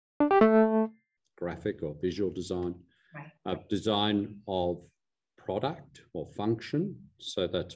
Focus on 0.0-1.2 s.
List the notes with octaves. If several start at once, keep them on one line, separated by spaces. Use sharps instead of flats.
D4
G4
A3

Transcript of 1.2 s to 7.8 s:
graphic or visual design, right. uh, design of product or function, so that's